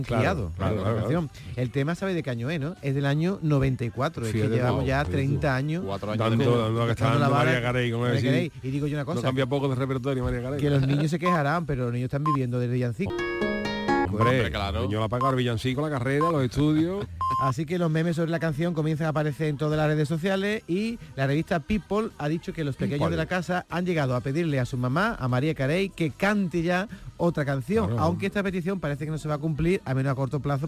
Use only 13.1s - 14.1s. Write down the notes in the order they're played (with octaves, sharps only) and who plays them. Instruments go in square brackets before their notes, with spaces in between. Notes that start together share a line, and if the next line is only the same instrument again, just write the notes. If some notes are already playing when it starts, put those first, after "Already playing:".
Already playing: [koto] D#4 A#4 [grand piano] F4
[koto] C#5
[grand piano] G#3 [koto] C#5
[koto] A#4
[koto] C#4 [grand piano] F4